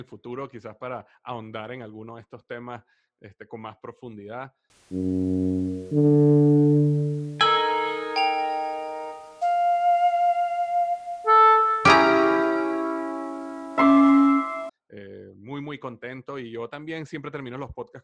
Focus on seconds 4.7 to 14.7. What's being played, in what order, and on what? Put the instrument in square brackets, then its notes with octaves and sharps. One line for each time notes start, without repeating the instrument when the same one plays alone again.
[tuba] F#2
D3
[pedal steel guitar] D#4 A#4 G#5 [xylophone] A4 E6
[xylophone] G5 F7
[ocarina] F5
[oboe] A4
[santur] C#4 E4 [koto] G4 G#4 A#5
[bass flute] C#4 [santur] E5 C6 D6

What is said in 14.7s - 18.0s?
Eh, muy, muy contento. Y yo también siempre termino los podcasts